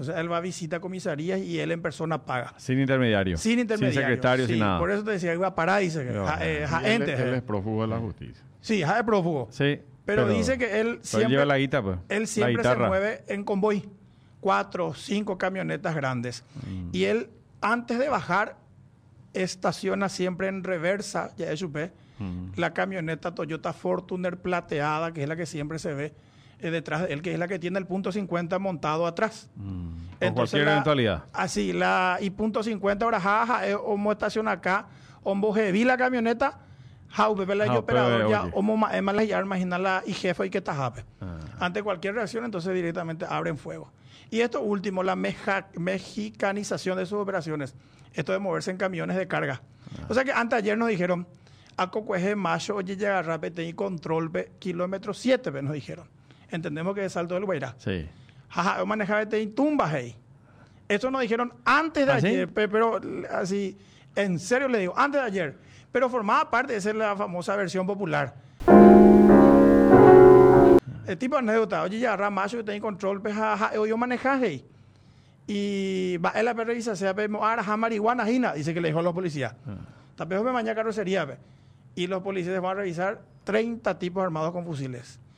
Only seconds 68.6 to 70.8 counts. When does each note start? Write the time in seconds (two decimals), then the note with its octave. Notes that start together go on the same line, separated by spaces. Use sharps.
68.68 F#2 D#3 G#3 C4 D#4 F4
69.29 D#2 C#3 G#3 C#4
69.90 C2 A#2 F#3 C#4 F#4
69.99 G#4
70.07 F#4
70.52 C#2 C#3 F3